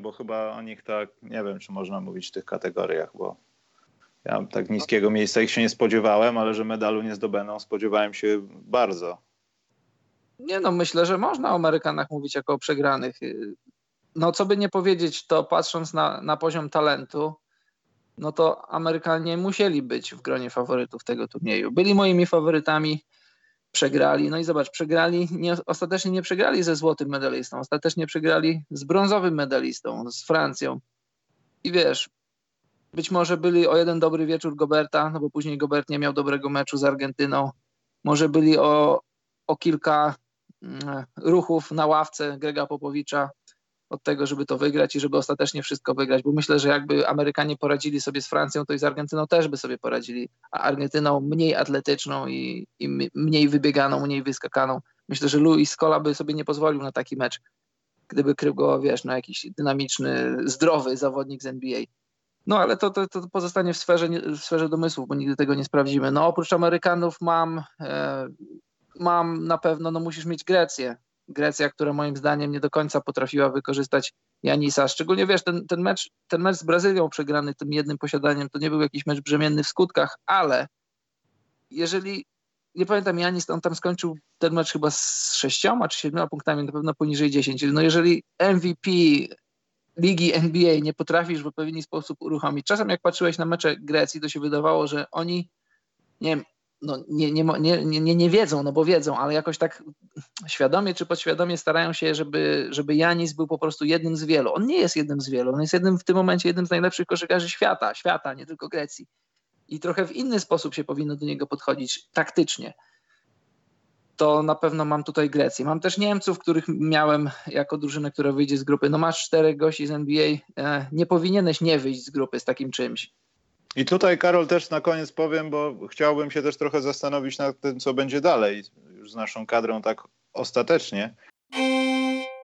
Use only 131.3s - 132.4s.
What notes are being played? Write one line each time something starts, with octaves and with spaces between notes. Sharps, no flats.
C4 C5 G5